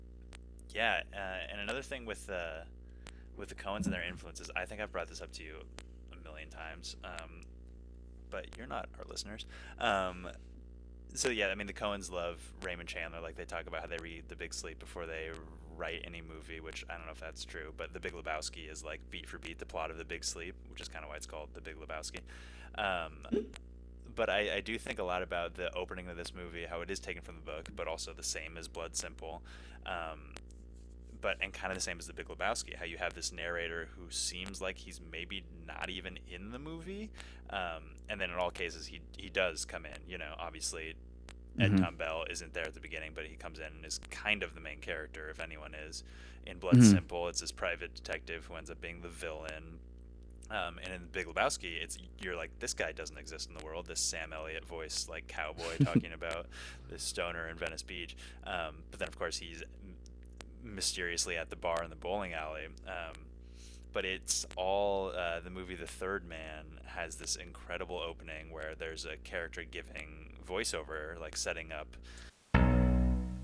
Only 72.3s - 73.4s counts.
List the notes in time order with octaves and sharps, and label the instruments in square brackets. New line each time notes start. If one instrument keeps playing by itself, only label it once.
[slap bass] B1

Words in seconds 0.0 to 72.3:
yeah, uh, and another thing with uh, with the Coens and their influences, I think I've brought this up to you million times, um, but you're not our listeners. Um, so yeah, I mean the Coens love Raymond Chandler. Like they talk about how they read The Big Sleep before they write any movie, which I don't know if that's true. But The Big Lebowski is like beat for beat the plot of The Big Sleep, which is kind of why it's called The Big Lebowski. Um, but I, I do think a lot about the opening of this movie, how it is taken from the book, but also the same as Blood Simple, um, but and kind of the same as the Big Lebowski. How you have this narrator who seems like he's maybe not even in the movie, um, and then in all cases he he does come in. You know, obviously. Ed Mhm. Tom Bell isn't there at the beginning, but he comes in and is kind of the main character, if anyone is. In Blood Mhm. Simple, it's this private detective who ends up being the villain. Um, and in the Big Lebowski, it's you're like this guy doesn't exist in the world. This Sam Elliott voice, like cowboy, talking about this stoner in Venice Beach. Um, but then, of course, he's mysteriously at the bar in the bowling alley. Um, but it's all uh, the movie The Third Man has this incredible opening where there's a character giving voiceover, like setting up